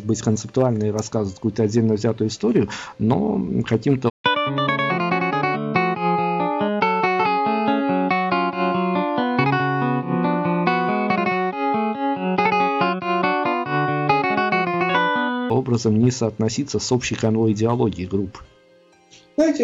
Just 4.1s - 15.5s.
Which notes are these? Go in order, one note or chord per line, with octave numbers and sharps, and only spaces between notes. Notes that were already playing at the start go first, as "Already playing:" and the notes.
D4 B4
D5
C#3
D5
A3 C#5
C#5
F3 F#4
F4
C#4 F#4
F#4
D3 G#4
F#4
A3
F3 F#4
F3 G#4
F3
D4
G#3
F#3 A4
F#3 F#4
A4
C#4 G#4
A3
C#4
F#3
F#3 F#4
C#4 F4
F#3 F4
F#3
D4
B3
C#3 F#4
G#4
F#4
C#3
B3
F3
D4
F3
B3 F#4
G#3
F#3 F#4
F4
F#4
F#3
C#4 G#4
A3
C#4
F#3
F#3 G#4
A4
G#4
C#4
F#3 F4
F#3 F4
D4 F#4
B3 F4
D3 F#4
D3
C#4 G#4
F#4
G#3
F#4
F3 F#4
F4
F3
F#4
C#5
D4 B4
B3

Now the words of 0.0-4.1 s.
быть концептуальный и рассказывать какую-то отдельно взятую историю, но каким-то